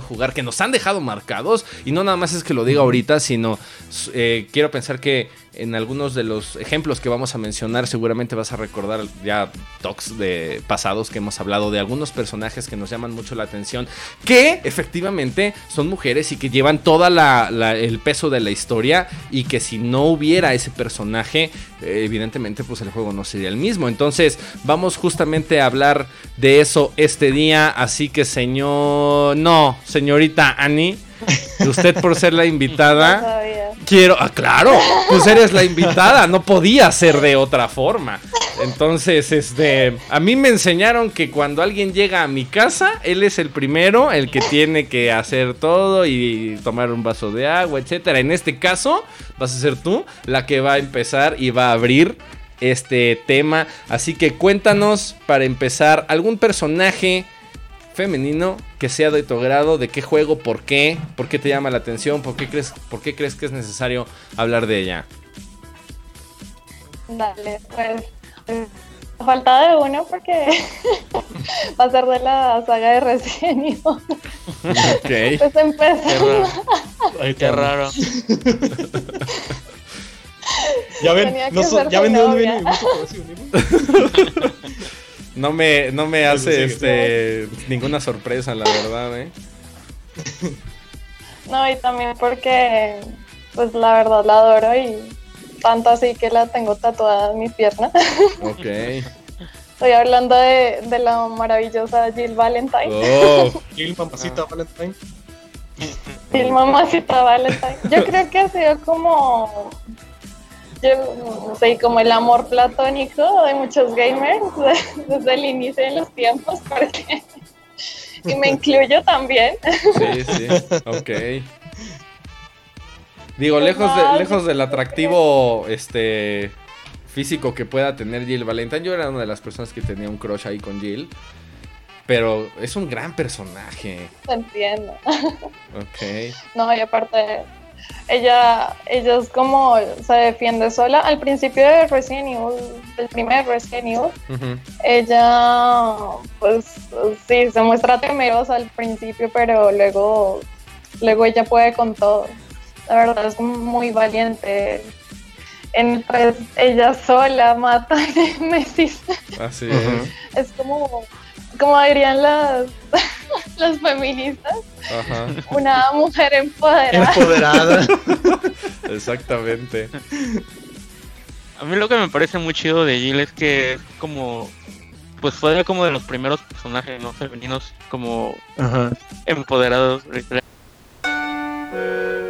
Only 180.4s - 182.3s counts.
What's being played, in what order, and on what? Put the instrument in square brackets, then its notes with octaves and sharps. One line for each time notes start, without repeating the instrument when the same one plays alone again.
[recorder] D4 [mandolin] F#5
[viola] F#3 A#4 [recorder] B4